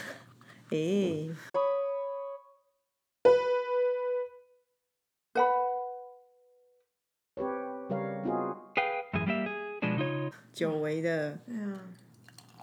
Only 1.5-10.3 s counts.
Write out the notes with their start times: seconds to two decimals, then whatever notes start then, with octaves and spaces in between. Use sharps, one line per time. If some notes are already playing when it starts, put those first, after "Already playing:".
1.54 C#5 B5 D#6
3.25 B4
5.35 B4 F#5 B5
7.37 C4 G4 B4 C#5
7.89 C#3 G3 A#4 C#5 F5
8.23 B3 C4 D#4 F4 F#4 G#4
8.77 G#4 B4 F5 G5
9.13 F#2 A2 E3 G#4
9.26 G3 A#3 G4 E5
9.46 G#4
9.82 B2 F3 G#3 B3 D4
9.97 C#3 D#4 F4 C#5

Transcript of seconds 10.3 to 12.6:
久违的，对啊。